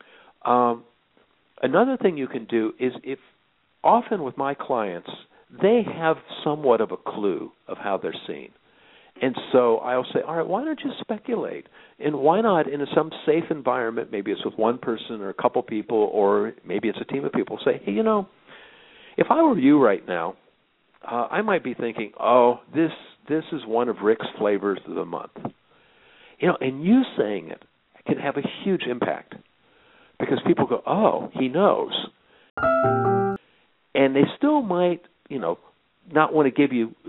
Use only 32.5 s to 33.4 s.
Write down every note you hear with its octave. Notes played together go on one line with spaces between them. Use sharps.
F6
C4 E5 E6
A#2 G4 G5
G3 G4 G5